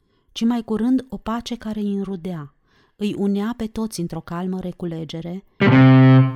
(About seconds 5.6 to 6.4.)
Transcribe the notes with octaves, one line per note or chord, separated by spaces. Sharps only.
G3
A#2
C3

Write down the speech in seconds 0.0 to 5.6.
ci mai curând o pace care îi înrudea, îi unea pe toți într-o calmă reculegere,